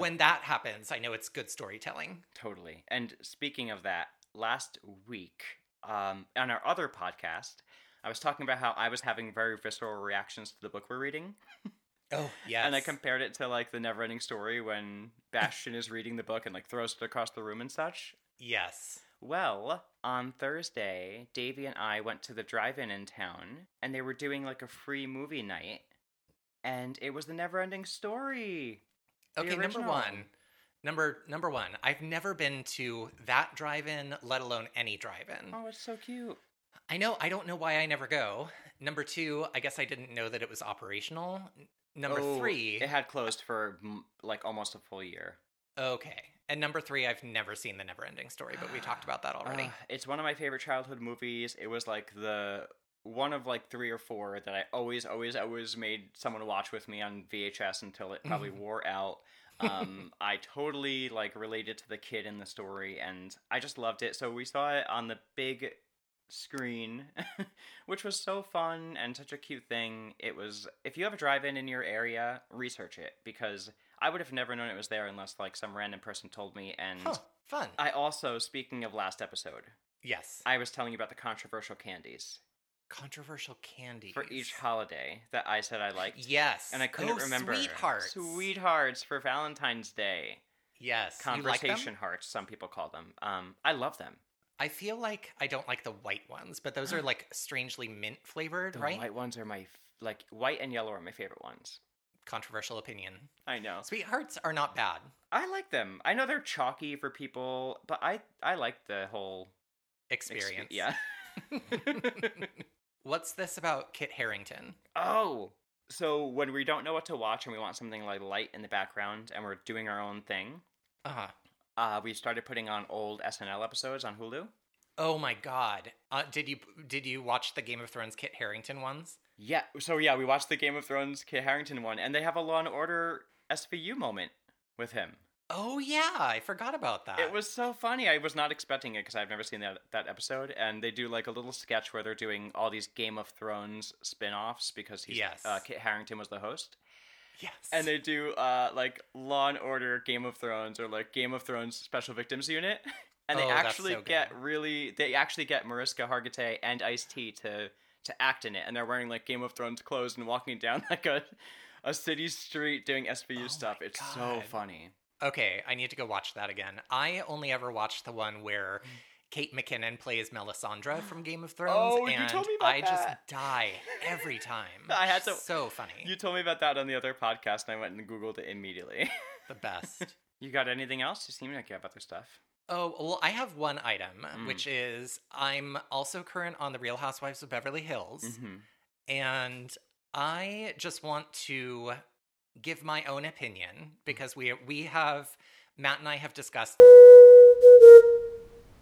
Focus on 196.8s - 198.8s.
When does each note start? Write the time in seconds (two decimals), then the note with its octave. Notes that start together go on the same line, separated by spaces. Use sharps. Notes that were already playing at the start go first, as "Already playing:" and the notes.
Already playing: B4
197.62 B4
197.80 A#4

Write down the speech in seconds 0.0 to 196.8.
when that happens, I know it's good storytelling. Totally. And speaking of that, last week um, on our other podcast, I was talking about how I was having very visceral reactions to the book we're reading. Oh, yes. And I compared it to like the never ending story when Bastian is reading the book and like throws it across the room and such. Yes. Well, on Thursday, Davy and I went to the drive in in town and they were doing like a free movie night. And it was the never ending story. Okay, number one. Number number one. I've never been to that drive-in, let alone any drive-in. Oh, it's so cute. I know. I don't know why I never go. Number two. I guess I didn't know that it was operational. Number Oh, three. It had closed for like almost a full year. Okay. And number three. I've never seen the Never-Ending Story, but we talked about that already. Uh, it's one of my favorite childhood movies. It was like the one of like three or four that I always, always, always made someone watch with me on VHS until it probably wore out. Um, I totally like related to the kid in the story, and I just loved it. So we saw it on the big screen, which was so fun and such a cute thing. It was. If you have a drive-in in your area, research it because I would have never known it was there unless like some random person told me. And huh. Fun. I also, speaking of last episode, yes. I was telling you about the controversial candies Controversial candies for each holiday that I said I liked. Yes. And I couldn't Oh, remember. Sweethearts. Sweethearts for Valentine's Day. Yes. You like? Conversation hearts, some people call them. Um, I love them. I feel like I don't like the white ones, but those are like strangely mint flavored, The right? white ones are my, f- like, white and yellow are my favorite ones. Controversial opinion. I know. Sweethearts are not bad. I like them. I know they're chalky for people, but I, I like the whole expe- Experience. Yeah. What's this about Kit Harington? Oh, so when we don't know what to watch and we want something like light in the background and we're doing our own thing, Uh huh. uh, we started putting on old SNL episodes on Hulu. Oh my god. Uh, did you did you watch the Game of Thrones Kit Harington ones? Yeah, so yeah, we watched the Game of Thrones Kit Harington one, and they have a Law and Order SVU moment with him. Oh yeah, I forgot about that. It was so funny. I was not expecting it because I've never seen that that episode. And they do like a little sketch where they're doing all these Game of Thrones spin-offs because he's Yes. uh, Kit Harington was the host. yes. and they do uh like Law and Order Game of Thrones or like Game of Thrones Special Victims Unit, and they Oh, actually so get really they actually get Mariska Hargitay and Ice T to to act in it, and they're wearing like Game of Thrones clothes and walking down like a a city street doing SVU stuff. Oh my It's so funny. Okay, I need to go watch that again. I only ever watched the one where Kate McKinnon plays Melisandre from Game of Thrones. Oh, you and told me about I just die every time. I had to- So funny. You told me about that on the other podcast, and I went and googled it immediately. the best. you got anything else? You seem like you have other stuff. Oh, well, I have one item, Mm. which is I'm also current on The Real Housewives of Beverly Hills. Mm-hmm. And I just want to give my own opinion because we we have Matt and I have discussed